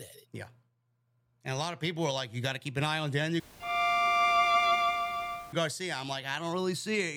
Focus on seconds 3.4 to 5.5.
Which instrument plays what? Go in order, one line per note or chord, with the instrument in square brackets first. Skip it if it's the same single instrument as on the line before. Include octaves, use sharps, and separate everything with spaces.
[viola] F5 D6